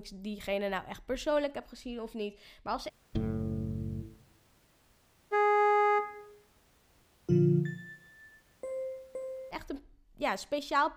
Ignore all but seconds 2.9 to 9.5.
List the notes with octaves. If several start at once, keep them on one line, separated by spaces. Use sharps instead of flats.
F#1 A2
G#4
A#2 D3 F3 F4
A6
C5
C5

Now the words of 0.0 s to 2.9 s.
ik diegene nou echt persoonlijk heb gezien of niet. Maar als ze